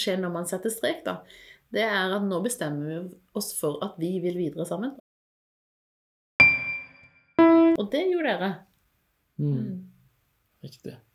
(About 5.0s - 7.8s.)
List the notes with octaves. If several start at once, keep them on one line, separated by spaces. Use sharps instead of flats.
D7
E4